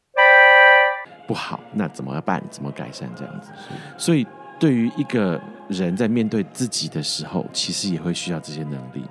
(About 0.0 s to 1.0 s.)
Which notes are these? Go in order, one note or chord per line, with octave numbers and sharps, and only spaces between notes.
C5 D5 G5 B5